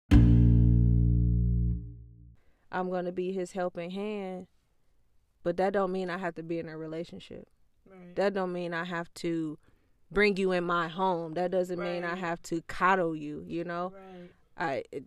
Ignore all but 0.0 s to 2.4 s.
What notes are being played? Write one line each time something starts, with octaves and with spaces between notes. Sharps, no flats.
A#1 D4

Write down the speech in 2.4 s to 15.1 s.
I'm gonna be his helping hand. But that don't mean i have to be in a relationship. Right. that don't mean i have to bring you in my home that doesn't mean i have to coddle you you know Right. I